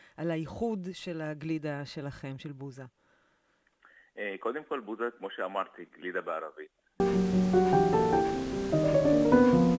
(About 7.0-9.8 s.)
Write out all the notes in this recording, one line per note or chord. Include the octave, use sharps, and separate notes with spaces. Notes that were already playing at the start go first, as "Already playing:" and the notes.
Already playing: F#3 A#3 G4 G5
F#3
F#3
G3 F#4 F#5
E3 G4 G5
A#3 A4 A5
E4 G4 G5
C4
G3
D#3 D#5
D5
D#3 C#5
D4 D5
A#3
A#4
B3 C4 B4
F3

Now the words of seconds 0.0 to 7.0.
על הייחוד של הגלידה שלכם, של בוזה. קודם כל, בוזה, כמו שאמרתי, גלידה בערבית.